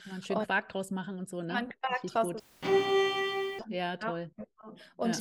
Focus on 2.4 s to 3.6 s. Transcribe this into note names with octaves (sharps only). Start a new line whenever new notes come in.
G4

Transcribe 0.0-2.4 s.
Man schön und Quark draus machen und so, ne? Man Quark draus gut.